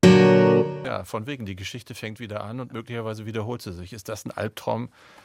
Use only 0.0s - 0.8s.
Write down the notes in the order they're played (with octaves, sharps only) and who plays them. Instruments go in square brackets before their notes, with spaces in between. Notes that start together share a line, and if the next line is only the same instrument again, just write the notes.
[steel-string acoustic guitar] A#2 D3 F#3 F#4 A#4 C#5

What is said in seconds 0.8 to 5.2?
ja, von wegen, die Geschichte fängt wieder an und möglicherweise wiederholt sie sich. Ist das ein Albtraum,